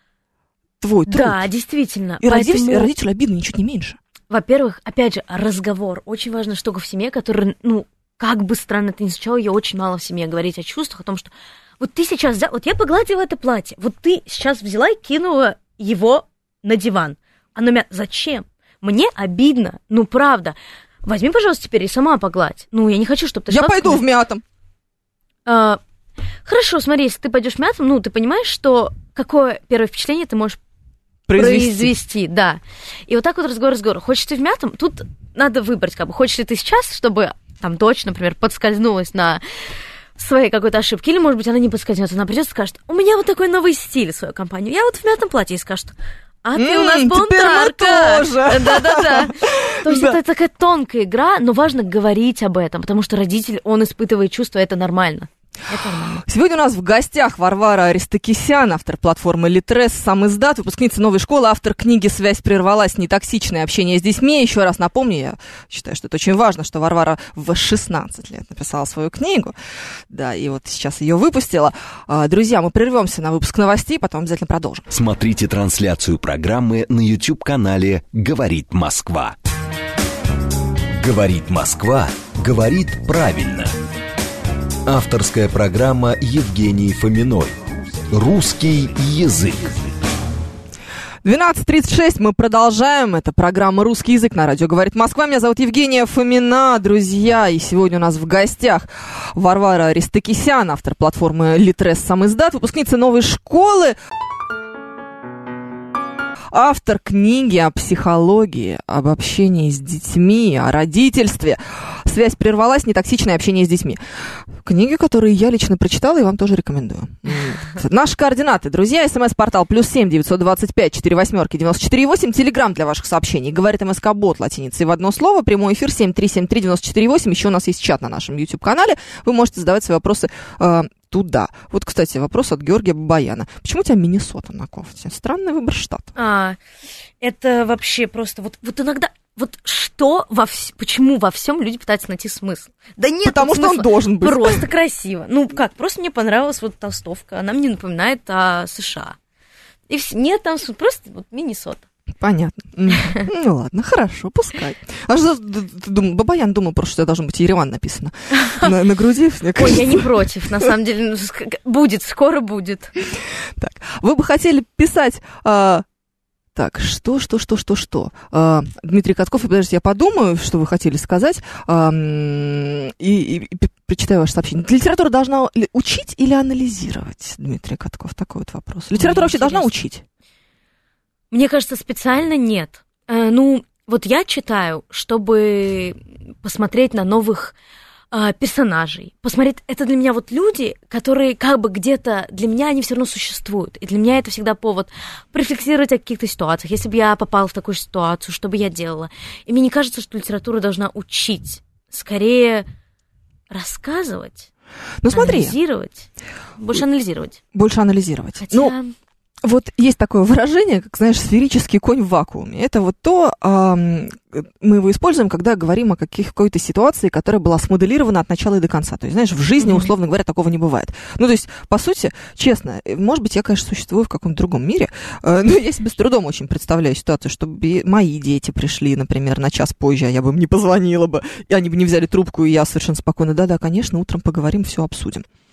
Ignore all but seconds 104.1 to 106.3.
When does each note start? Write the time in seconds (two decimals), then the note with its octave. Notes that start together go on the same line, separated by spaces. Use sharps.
104.11 A5
104.21 B5
104.30 C#6
104.40 D6
104.50 A3 F6
104.74 C#4
104.98 C#4
105.23 B2
105.46 B2
105.71 B2
105.95 C#4 D6
106.19 C#4 F6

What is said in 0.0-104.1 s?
твой труд. Да, действительно. И родитель, Поэтому, родителю обидно ничуть не меньше. Во-первых, опять же, разговор. Очень важная штука в семье, которая, ну, как бы странно это ни звучало, ее очень мало в семье говорить о чувствах, о том, что вот ты сейчас взял, вот я погладила это платье, вот ты сейчас взяла и кинула его на диван. Оно мя... Зачем? Мне обидно, ну правда. Возьми, пожалуйста, теперь и сама погладь. Ну, я не хочу, чтобы ты Я шла пойду в мятом. А, хорошо, смотри, если ты пойдешь мятом, ну, ты понимаешь, что какое первое впечатление ты можешь произвести, да. И вот так вот разговор, разговор. Хочешь ты в мятом, тут надо выбрать, как бы, хочешь ли ты сейчас, чтобы там дочь, например, подскользнулась на своей какой-то ошибки, или, может быть, она не подскользнется, она придет и скажет, у меня вот такой новый стиль в свою компанию, я вот в мятом платье, и скажет, а ты у нас бунтарка. Да-да-да. То есть Да. это такая тонкая игра, но важно говорить об этом, потому что родитель, он испытывает чувства, это нормально. Сегодня у нас в гостях Варвара Аристокисян, автор платформы Литрес, сам издат, выпускница новой школы, автор книги «Связь прервалась. Нетоксичное общение с детьми». Еще раз напомню, я считаю, что это очень важно, что Варвара в 16 лет написала свою книгу, да, и вот сейчас ее выпустила. А, Друзья, мы прервемся на выпуск новостей, потом обязательно продолжим. Смотрите трансляцию программы на YouTube-канале «Говорит Москва». «Говорит Москва» говорит правильно. Авторская программа Евгении Фоминой. «Русский язык». 12.36 мы продолжаем. Это программа «Русский язык» на радио «Говорит Москва». Меня зовут Евгения Фомина, друзья. И сегодня у нас в гостях Варвара Аристокисян, автор платформы «Литрес Сам Издат», выпускница новой школы,